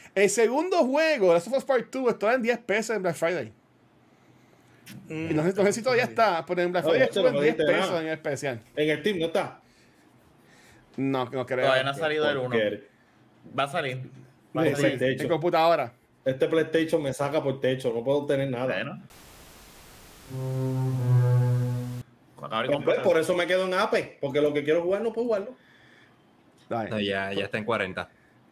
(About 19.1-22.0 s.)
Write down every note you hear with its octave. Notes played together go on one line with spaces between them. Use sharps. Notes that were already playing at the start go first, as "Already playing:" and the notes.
C3
B2